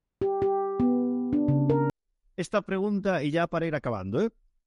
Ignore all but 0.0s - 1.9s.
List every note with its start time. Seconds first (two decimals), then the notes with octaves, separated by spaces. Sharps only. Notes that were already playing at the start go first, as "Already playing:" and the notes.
0.22 G4
0.42 G4
0.80 B3
1.33 D4
1.48 C#3
1.70 A#4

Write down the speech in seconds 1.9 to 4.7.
Esta pregunta, y ya para ir acabando, ¿eh?